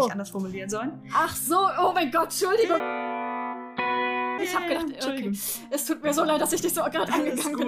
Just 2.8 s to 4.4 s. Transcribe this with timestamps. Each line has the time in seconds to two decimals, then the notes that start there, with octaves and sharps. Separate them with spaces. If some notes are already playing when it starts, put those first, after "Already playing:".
Already playing: B3 F#4 A4 D5 F5
3.78 B3 F#4 B4